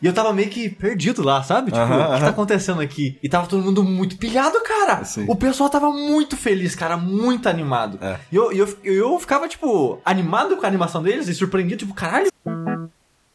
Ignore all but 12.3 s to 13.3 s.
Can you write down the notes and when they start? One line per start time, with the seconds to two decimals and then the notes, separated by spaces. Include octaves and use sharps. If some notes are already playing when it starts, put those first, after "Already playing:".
12.46 E3 A3
12.67 G#3 B3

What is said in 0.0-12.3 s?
E eu tava meio que perdido lá, sabe? Tipo, Aham, o que aham. tá acontecendo aqui? E tava todo mundo muito pilhado, cara. Sim. O pessoal tava muito feliz, cara, muito animado. É. E eu, eu, eu ficava, tipo, animado com a animação deles e surpreendido, tipo, caralho,